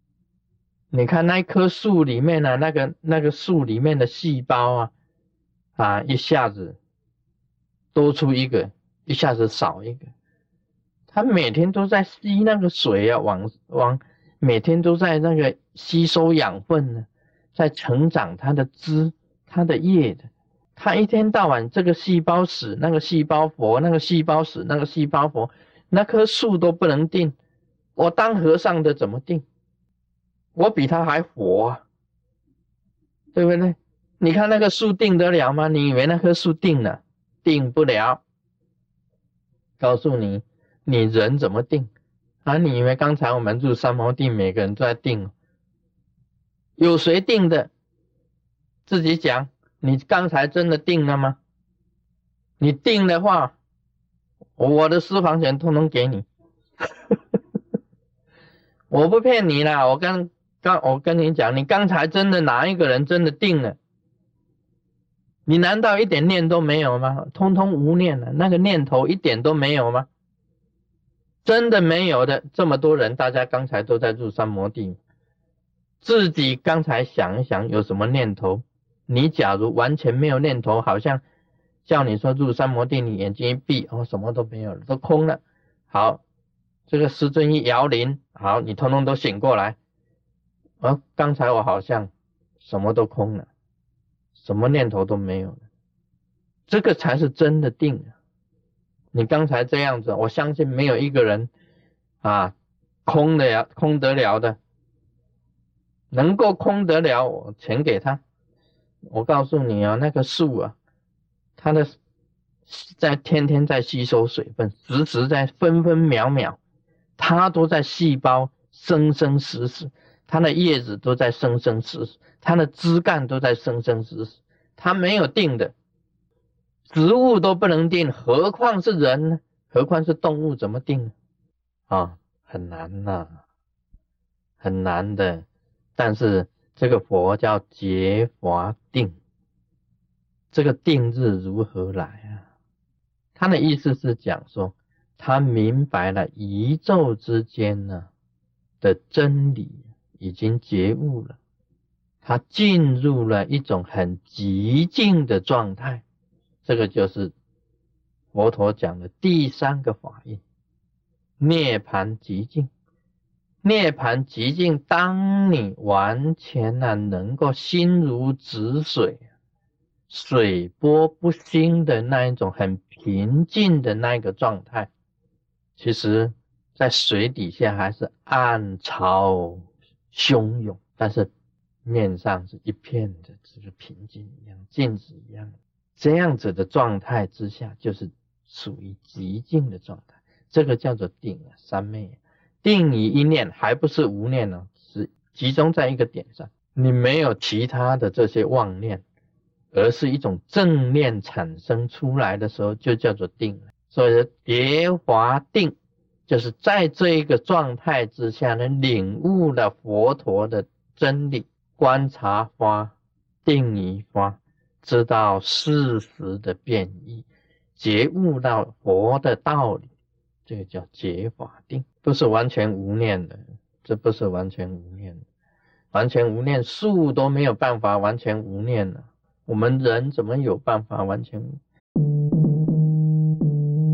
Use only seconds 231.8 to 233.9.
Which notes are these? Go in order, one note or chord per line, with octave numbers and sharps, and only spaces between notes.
D3
D#3
D3
D#3
D#3
D3
D#3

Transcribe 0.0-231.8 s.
你看那棵树里面呢，那个那个树里面的细胞啊，啊，一下子多出一个，一下子少一个，它每天都在吸那个水啊，往往每天都在那个吸收养分呢。”在成长，它的枝、它的叶的，它一天到晚这个细胞死，那个细胞活，那个细胞死，那个细胞活，那棵树都不能定。我当和尚的怎么定？我比他还活，啊，对不对？你看那个树定得了吗？你以为那棵树定了？定不了。告诉你，你人怎么定？啊，你以为刚才我们住三毛地，每个人都在定？有谁定的？自己讲。你刚才真的定了吗？你定的话，我的私房钱通通给你。我不骗你啦，我刚刚我跟你讲，你刚才真的哪一个人真的定了？你难道一点念都没有吗？通通无念了，那个念头一点都没有吗？真的没有的，这么多人，大家刚才都在入三摩地。自己刚才想一想，有什么念头？你假如完全没有念头，好像叫你说入三摩地，你眼睛一闭，哦，什么都没有了，都空了。好，这个师尊一摇铃，好，你通通都醒过来。而刚才我好像什么都空了，什么念头都没有了，这个才是真的定。你刚才这样子，我相信没有一个人啊空的呀，空得了的。能够空得了，我钱给他。我告诉你啊，那个树啊，它的在天天在吸收水分，时时在分分秒秒，它都在细胞生生死死，它的叶子都在生生死死，它的枝干都在生生死死，它没有定的，植物都不能定，何况是人呢？何况是动物，怎么定啊？很难呐，很难的。但是这个佛叫劫华定，这个定日如何来啊？他的意思是讲说，他明白了宇宙之间呢的真理，已经觉悟了，他进入了一种很极静的状态，这个就是佛陀讲的第三个法印——涅盘极静。涅盘极静，当你完全呢能够心如止水。水波不兴的那一种很平静的那一个状态，其实，在水底下还是暗潮汹涌，但是面上是一片的这个平静一样、静止一样。这样子的状态之下，就是属于极静的状态。这个叫做定啊，三昧啊。定你一念，还不是无念呢？是集中在一个点上，你没有其他的这些妄念。而是一种正念产生出来的时候，就叫做定。所以叠华定，就是在这一个状态之下呢，领悟了佛陀的真理，观察花，定于花，知道事实的变异，觉悟到佛的道理，这个叫结法定，不是完全无念的，这不是完全无念的，完全无念，树都没有办法完全无念了。我们人怎么有办法完全